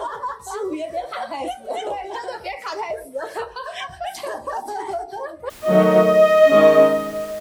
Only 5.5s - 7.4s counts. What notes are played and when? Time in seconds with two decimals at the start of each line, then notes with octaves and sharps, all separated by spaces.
5.68 D#3 F#3 A3 D#5
6.49 D#3 G#3 C#4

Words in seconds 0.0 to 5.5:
性别别卡太死。对，真的别卡太死。